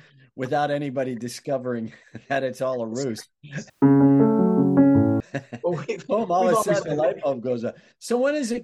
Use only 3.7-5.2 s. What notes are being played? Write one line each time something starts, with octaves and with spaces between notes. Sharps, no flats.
C#3
C#4
A3
F#3
C#3
C#4
A2